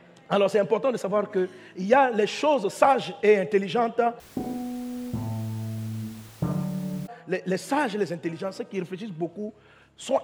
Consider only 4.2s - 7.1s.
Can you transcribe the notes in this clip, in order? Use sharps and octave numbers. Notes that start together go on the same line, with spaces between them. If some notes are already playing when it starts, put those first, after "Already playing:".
B3
A2
D3 F#3 G3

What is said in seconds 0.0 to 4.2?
Alors c'est important de savoir qu'il y a les choses sages et intelligentes,